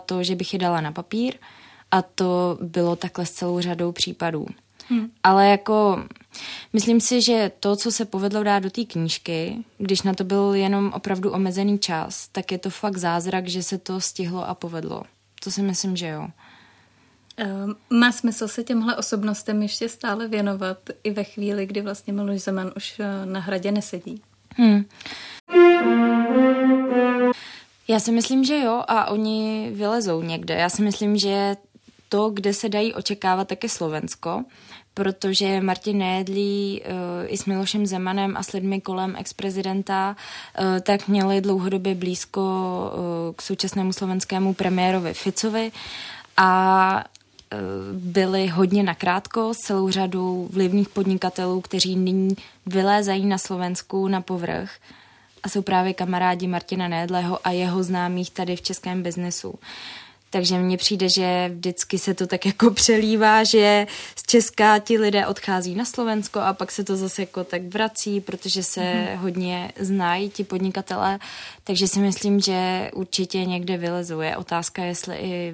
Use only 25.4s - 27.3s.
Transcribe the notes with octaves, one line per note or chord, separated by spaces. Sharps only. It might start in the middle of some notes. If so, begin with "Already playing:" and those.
F4
A#3
C4
B3